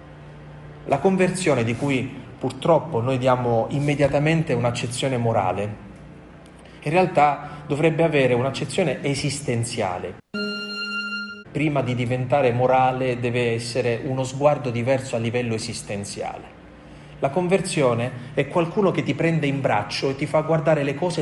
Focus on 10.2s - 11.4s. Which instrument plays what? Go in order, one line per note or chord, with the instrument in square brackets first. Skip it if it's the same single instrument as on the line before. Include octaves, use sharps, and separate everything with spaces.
[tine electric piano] G#3 [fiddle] F6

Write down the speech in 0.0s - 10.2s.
La conversione di cui purtroppo noi diamo immediatamente un'accezione morale. In realtà dovrebbe avere un'accezione esistenziale.